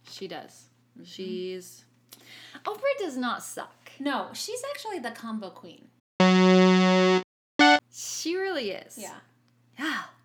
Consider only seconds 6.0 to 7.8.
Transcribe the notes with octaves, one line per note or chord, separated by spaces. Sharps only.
F#3
D4 F#5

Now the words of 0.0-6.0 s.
She does. Mm-hmm. She's. Oprah does not suck. No, she's actually the convo queen.